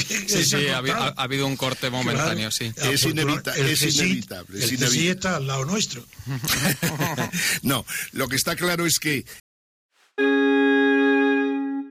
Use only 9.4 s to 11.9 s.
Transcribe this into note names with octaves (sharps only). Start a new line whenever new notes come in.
C#4 G#4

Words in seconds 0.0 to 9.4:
Sí, sí, ha, habido un corte momentáneo, sí. Es, inevitable. Es inevitable. El sí está al lado nuestro. no, lo que está claro es que